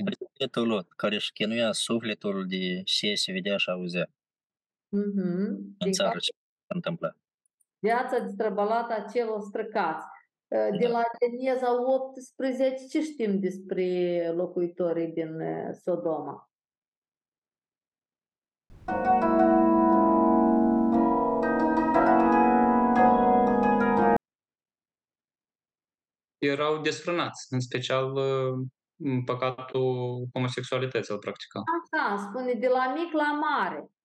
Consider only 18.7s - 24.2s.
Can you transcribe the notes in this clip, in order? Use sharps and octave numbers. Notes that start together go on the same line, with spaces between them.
G#2 F#3 A#3 F#4
F#4
E4
F#4
A#2 G#3 C#4
C#3 E3 A#3
D#4
D#4
D#4
B2 F#3 A#3 C#4 E4
F#4
G#4
G#4
G#2 D#3 F#3 B3 G#4
G#4
G#4
A#4
A#2 F#3 A#3 D#4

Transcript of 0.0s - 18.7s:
Neprihănitul Lot, care își chinuia sufletul de ce se vedea și auzea Uh-huh. în Din țară care ce se întâmplă. Viața destrăbălată a celor străcați. De Da. la Geneza 18, ce știm despre locuitorii din eh, Sodoma?